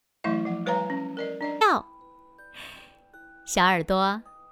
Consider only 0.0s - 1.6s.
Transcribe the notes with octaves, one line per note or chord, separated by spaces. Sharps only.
E3 F#3 A3 E4 D#5 E5
F3 F#5
G3 B4 C#5 F5 G#5 A#5
C#4
A#4 D5 D#5
D4 D5 D#5